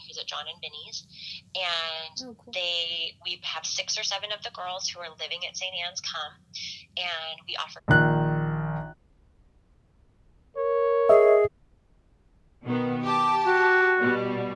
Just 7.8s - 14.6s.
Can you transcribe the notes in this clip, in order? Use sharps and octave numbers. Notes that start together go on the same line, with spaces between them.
A#1 D#3 F#6
A#4 C#5
G#4 D#5 E5
B2 D#3 B3
G4 A5 D6
F#4
B2 G3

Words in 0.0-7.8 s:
who's at Jon and Vinny's, and oh, cool. they we have six or seven of the girls who are living at St. Anne's come, and we offer